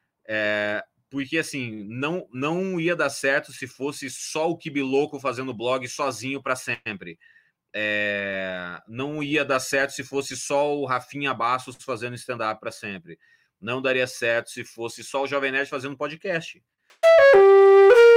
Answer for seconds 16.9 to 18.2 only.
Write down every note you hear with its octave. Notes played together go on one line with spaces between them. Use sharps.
E5
C#5
G4
B4
A#4